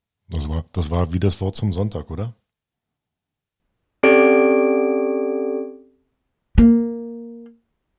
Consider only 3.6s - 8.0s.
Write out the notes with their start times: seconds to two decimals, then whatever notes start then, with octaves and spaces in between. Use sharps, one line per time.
4.03 C4 C#4 G4 A4 D5 D7
6.58 A#3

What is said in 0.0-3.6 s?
Das war, das war wie das Wort zum Sonntag, oder?